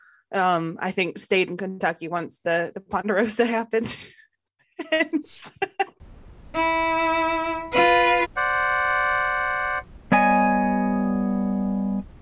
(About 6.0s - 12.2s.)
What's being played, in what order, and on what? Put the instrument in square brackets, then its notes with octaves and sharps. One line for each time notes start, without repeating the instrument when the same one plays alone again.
[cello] E4
F4 B4
[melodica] C5 D5 F#5
[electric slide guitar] G3 B3 C#5 D#5 G#5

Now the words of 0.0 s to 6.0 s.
um, I think stayed in Kentucky once the the Ponderosa happened. and,